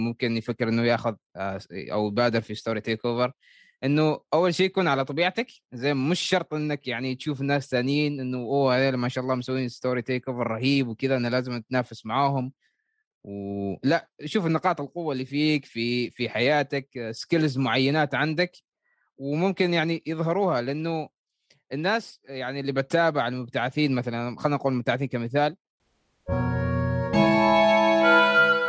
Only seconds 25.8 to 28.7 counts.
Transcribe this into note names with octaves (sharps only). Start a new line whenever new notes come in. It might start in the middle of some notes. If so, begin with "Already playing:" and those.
F2 B2 A#4 C#5
D3 G#3 E4 C#5 G#5 A5
B4 F6